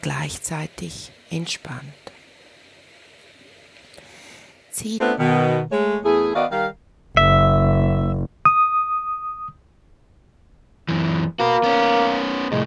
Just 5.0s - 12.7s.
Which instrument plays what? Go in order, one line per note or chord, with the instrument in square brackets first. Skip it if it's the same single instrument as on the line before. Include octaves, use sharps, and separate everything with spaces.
[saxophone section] A3 B3 C4 D4 F4 B4
B2 D#3
G#3 A3 C#5
E2 A3 E4 G#4
D#3 B3 F#4 D5 D#5 F5
D#3 G3 A#4 F5
[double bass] F#1 [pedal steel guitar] E5
[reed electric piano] D#6
[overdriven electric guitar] F#2 E3
[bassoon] A#3 [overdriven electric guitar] F#4 B4
[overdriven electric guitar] B3 C#4
[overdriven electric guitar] C2 A2 [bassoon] G#3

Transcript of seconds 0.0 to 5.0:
gleichzeitig entspannt. Zieh